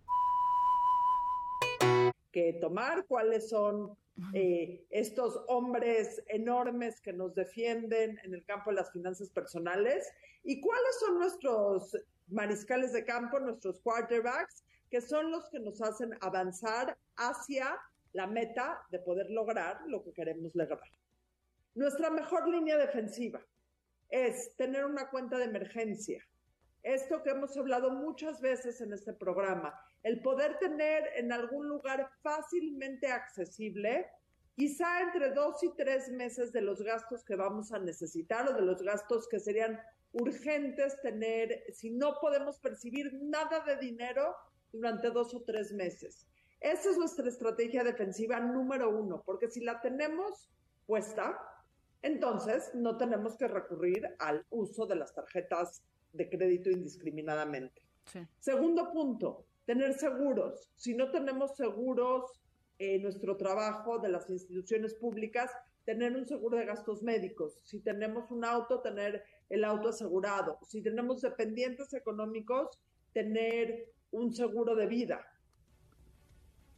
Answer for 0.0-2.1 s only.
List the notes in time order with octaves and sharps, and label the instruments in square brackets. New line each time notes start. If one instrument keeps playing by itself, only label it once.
[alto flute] B5
[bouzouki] B4
B2 E4 F#4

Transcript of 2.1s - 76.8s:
que tomar, cuáles son eh, estos hombres enormes que nos defienden en el campo de las finanzas personales y cuáles son nuestros mariscales de campo, nuestros quarterbacks, que son los que nos hacen avanzar hacia la meta de poder lograr lo que queremos lograr. Nuestra mejor línea defensiva es tener una cuenta de emergencia. Esto que hemos hablado muchas veces en este programa, el poder tener en algún lugar fácilmente accesible, quizá entre dos y tres meses de los gastos que vamos a necesitar o de los gastos que serían urgentes tener si no podemos percibir nada de dinero durante dos o tres meses. Esa es nuestra estrategia defensiva número uno, porque si la tenemos puesta, entonces no tenemos que recurrir al uso de las tarjetas de crédito indiscriminadamente. Segundo punto, tener seguros. Si no tenemos seguros en nuestro trabajo de las instituciones públicas, tener un seguro de gastos médicos. Si tenemos un auto, tener el auto asegurado. Si tenemos dependientes económicos, tener un seguro de vida